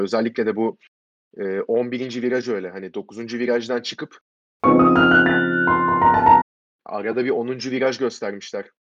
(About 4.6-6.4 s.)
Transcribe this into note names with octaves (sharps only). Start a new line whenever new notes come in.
C#3 F3 C4 D#4 C#6
D#6
F6
F#6
A6
C6
C6
A#5
A5
A#5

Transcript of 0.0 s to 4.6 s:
özellikle de bu e, 11. viraj öyle. Hani 9. virajdan çıkıp